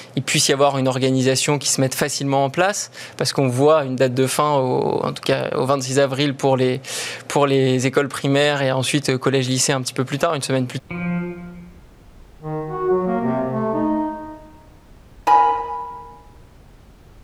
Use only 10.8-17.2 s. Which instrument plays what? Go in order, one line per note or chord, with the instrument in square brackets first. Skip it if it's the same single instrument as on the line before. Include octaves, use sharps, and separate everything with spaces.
[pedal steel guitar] F3
[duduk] D#3
F#4
F#3
A#3
C3
A3
D#4
[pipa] A#4 G#5 B5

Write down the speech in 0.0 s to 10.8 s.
il puisse y avoir une organisation qui se mette facilement en place, parce qu'on voit une date de fin, au, en tout cas au 26 avril pour les pour les écoles primaires et ensuite collège-lycée un petit peu plus tard, une semaine plus